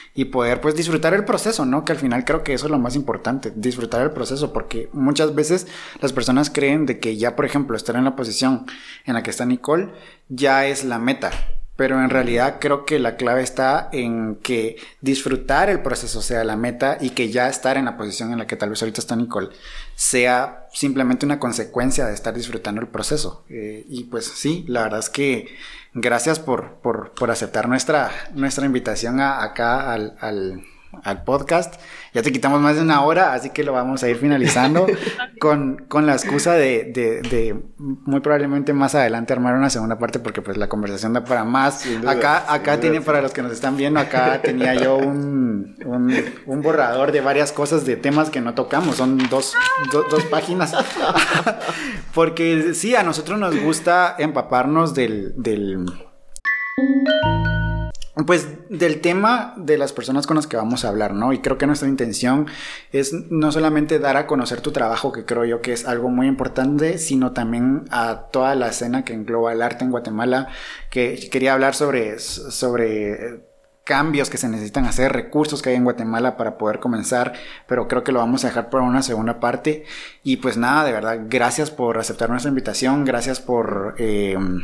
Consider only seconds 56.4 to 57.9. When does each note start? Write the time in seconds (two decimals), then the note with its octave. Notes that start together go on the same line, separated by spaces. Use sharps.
56.45 C#6 A6 B6
56.78 C4 C#4
57.06 D#5 F#6 G7
57.23 A1 E3 A#5
57.45 F#6